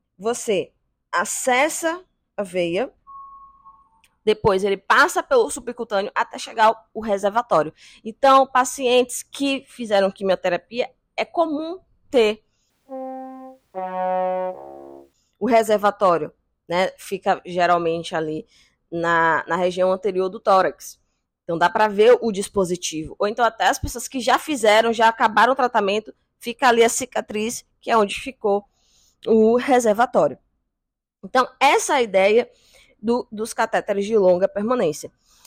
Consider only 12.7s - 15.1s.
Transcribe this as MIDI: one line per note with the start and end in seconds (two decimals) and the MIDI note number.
12.89 13.48 60
13.76 14.48 54
14.53 14.99 37